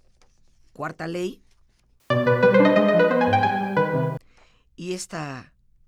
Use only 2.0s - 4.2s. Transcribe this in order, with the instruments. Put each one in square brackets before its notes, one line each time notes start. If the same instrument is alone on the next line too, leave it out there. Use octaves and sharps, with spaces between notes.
[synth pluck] B2 D5
B2 B4
G3 B4
C5
D4
D#5
G#3 D#5
D#5
F3
B4
B3 C5
G#5
G#2
G5
G3 G#5
G3
D#3 B4
C3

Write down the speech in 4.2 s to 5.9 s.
Y esta